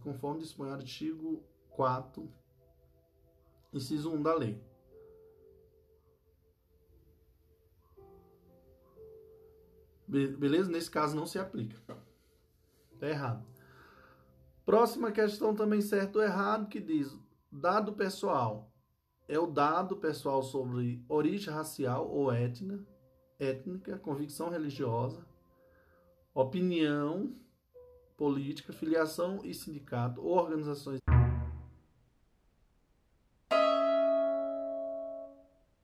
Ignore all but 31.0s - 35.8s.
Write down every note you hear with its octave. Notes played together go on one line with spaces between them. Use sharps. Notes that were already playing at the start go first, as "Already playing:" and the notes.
D#2 B2
C#4 D#5 E5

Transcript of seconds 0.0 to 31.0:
conforme dispõe o artigo 4, inciso 1 da lei. Beleza? Nesse caso não se aplica. Tá errado. Próxima questão também certo ou errado que diz: dado pessoal é o dado pessoal sobre origem racial ou étnica, étnica, convicção religiosa, opinião política, filiação e sindicato ou organizações